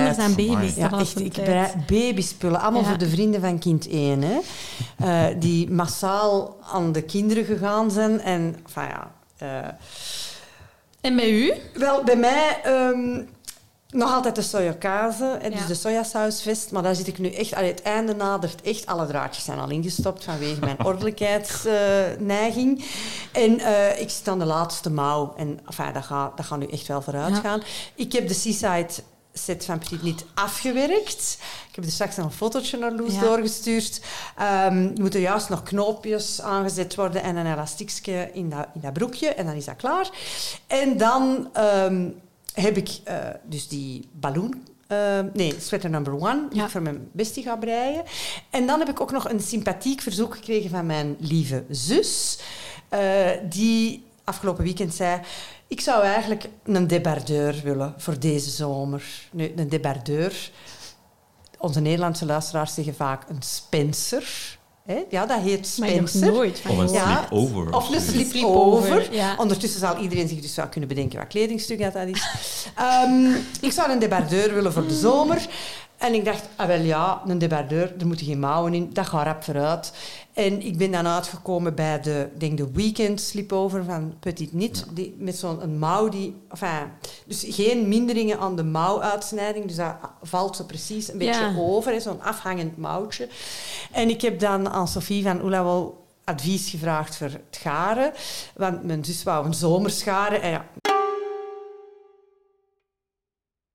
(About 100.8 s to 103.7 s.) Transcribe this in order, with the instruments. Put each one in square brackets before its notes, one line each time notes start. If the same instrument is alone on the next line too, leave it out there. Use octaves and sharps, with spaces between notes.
[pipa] G4 G#4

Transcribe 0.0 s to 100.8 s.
anders aan baby's. Ja, echt. Ik brei babyspullen. Allemaal Ja. voor de vrienden van kind 1. Hè? Eh, die massaal aan de kinderen gegaan zijn. En, enfin ja... eh, En bij u? wel, bij mij... ehm, nog altijd de sojakase, hè, dus de sojasausvest. Maar daar zit ik nu echt... Allee, het einde nadert echt. Alle draadjes zijn al ingestopt vanwege mijn ordelijkheidsneiging. en eh, ik zit aan de laatste mouw. En enfin, dat, gaat, dat gaat nu echt wel vooruit Ja. gaan. Ik heb de Seaside set van Petit niet afgewerkt. Ik heb er straks nog een fotootje naar Loes Ja. doorgestuurd. Ehm, er moeten juist nog knoopjes aangezet worden en een elastiekje in dat, in dat broekje. En dan is dat klaar. En dan ehm, heb ik eh, dus die balloon... eh, nee, sweater number one, die Ja. ik voor mijn bestie ga breien. En dan heb ik ook nog een sympathiek verzoek gekregen van mijn lieve zus. eh, die afgelopen weekend zei... Ik zou eigenlijk een debardeur willen voor deze zomer. Nu, een debardeur... Onze Nederlandse luisteraars zeggen vaak een Spencer. Hè? Ja, dat heet Spencer. nooit van Of een sleepover. Of een zoiets. sleepover. Sleepover, ja. Ondertussen zal iedereen zich dus wel kunnen bedenken wat kledingstuk dat, dat is. Ehm, ik zou een debardeur willen voor de zomer. En ik dacht, ah wel ja, een debardeur, er moeten geen mouwen in. Dat gaat rap vooruit. En ik ben dan uitgekomen bij de, denk de weekend sleepover van Petit Nit. Die, met zo'n een mouw die... Enfin, dus geen minderingen aan de mouwuitsnijding. Dus dat valt zo precies een beetje Ja. over. Zo'n afhangend mouwtje. En ik heb dan aan Sophie van Oela wel advies gevraagd voor het garen. Want mijn zus wou een zomerscharen. En ja,